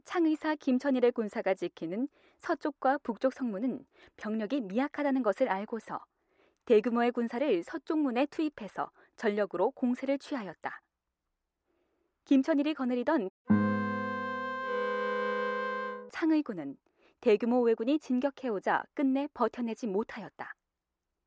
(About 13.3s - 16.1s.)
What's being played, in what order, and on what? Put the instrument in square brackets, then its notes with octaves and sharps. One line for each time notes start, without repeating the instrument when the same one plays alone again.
[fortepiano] G#2 [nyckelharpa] B3 [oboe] C5
[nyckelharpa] G#3 B4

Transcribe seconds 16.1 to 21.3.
창의군은 대규모 왜군이 진격해오자 끝내 버텨내지 못하였다.